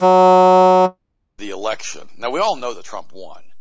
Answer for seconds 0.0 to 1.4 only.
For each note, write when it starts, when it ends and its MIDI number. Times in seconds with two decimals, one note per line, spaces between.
0.01 0.85 54